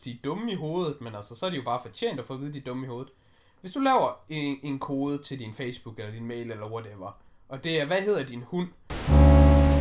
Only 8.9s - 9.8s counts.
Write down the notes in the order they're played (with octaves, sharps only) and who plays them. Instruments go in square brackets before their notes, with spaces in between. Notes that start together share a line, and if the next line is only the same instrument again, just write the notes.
[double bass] D2 C#4